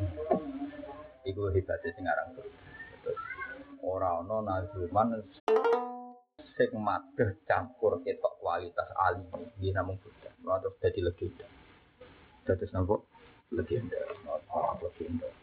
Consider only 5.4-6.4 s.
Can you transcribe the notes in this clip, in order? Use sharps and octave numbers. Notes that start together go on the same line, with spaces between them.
A3
C4
A#4
B3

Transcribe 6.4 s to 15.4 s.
sing madheh campur ketok kualitas alim iki namung Buddha. Ora terus dadi legenda. Dados napa? Legenda. Ora legenda.